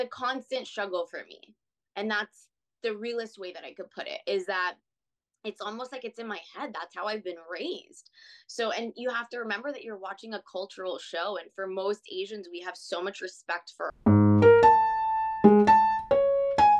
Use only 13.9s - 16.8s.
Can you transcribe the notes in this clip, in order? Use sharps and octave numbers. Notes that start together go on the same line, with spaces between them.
G#2
A#4
A5
G#3
A5
C#5
G#5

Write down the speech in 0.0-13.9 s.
a constant struggle for me and that's the realest way that i could put it is that it's almost like it's in my head that's how i've been raised. So and you have to remember that you're watching a cultural show and for most asians we have so much respect for